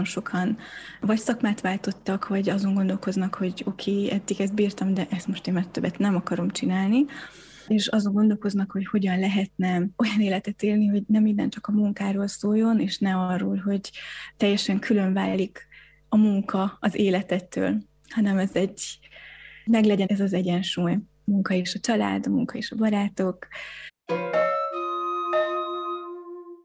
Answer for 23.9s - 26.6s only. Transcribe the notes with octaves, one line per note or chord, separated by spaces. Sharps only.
F3 B4 C#5 F5
C#5 D#5 E6
F4 D#6
D#5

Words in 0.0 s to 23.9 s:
sokan vagy szakmát váltottak, vagy azon gondolkoznak, hogy oké, okay, eddig ezt bírtam, de ezt most én már többet nem akarom csinálni. És azon gondolkoznak, hogy hogyan lehetne olyan életet élni, hogy nem minden csak a munkáról szóljon, és ne arról, hogy teljesen külön válik a munka az életettől, hanem ez egy, meglegyen ez az egyensúly, munka és a család, a munka és a barátok